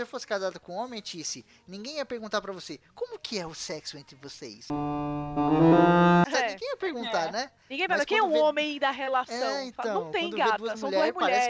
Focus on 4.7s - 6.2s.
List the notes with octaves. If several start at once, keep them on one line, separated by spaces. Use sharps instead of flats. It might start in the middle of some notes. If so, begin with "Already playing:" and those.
Already playing: D3
D3
D#3
E3
F3